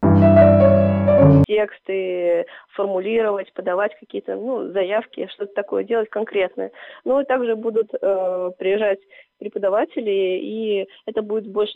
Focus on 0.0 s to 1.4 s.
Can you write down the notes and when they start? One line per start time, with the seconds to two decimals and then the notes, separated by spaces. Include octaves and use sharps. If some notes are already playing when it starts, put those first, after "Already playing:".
0.03 G2 E3
0.22 E5
0.36 E5
0.41 D5
0.60 C#5
1.08 D5
1.17 F#2 C#5
1.22 D3